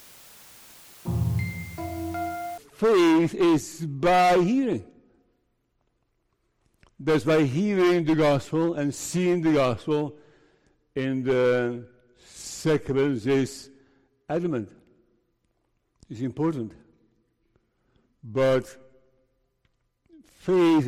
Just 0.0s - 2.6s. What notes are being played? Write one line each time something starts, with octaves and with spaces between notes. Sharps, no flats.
E2 G2 A#2 C#3 E3 F3
C7
F2 E4 F5
F5